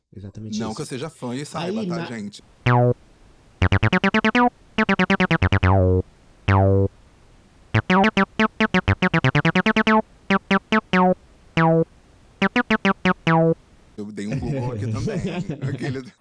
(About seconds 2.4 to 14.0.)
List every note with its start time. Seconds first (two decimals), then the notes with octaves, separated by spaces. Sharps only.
2.66 B2
3.62 F#2
3.72 G2
3.83 A2
3.93 F#3
4.04 G3
4.14 A3
4.24 A3
4.35 B3
4.78 A3
4.89 G3
4.99 F#3
5.10 G3
5.20 F#3
5.31 E3
5.42 F#2
5.52 G2
5.63 F#2
5.71 G2
5.80 F#2
6.48 G2
7.74 A2
7.90 F#3
7.97 G3
8.04 A3
8.17 G3
8.39 A3
8.60 A3
8.74 F#3
8.88 G2
9.02 F#3
9.14 E3
9.24 C3
9.35 D3
9.45 E3
9.55 F#3
9.66 A3
9.76 A3
9.87 A3
10.30 G3
10.51 G3
10.72 A3
10.93 F#3
11.57 E3
12.42 G3
12.56 B3
12.70 A3
12.85 G3
13.05 F#3
13.27 E3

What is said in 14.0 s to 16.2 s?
Eu dei um Google aqui também. Aquele...